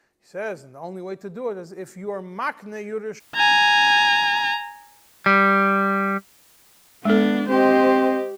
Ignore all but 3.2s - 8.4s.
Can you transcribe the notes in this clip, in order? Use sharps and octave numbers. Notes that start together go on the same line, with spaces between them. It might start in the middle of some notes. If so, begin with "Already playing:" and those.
G#5 A#5
G3
G#3 B3 D4 A4
C4 G4 C5 D#5